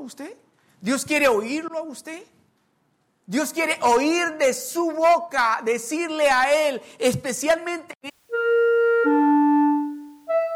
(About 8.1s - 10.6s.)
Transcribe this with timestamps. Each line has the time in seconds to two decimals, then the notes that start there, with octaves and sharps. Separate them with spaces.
8.32 A#4
9.05 D4
10.29 E5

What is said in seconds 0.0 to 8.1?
usted? ¿Dios quiere oírlo a usted? Dios quiere oír de su boca, decirle a Él, especialmente en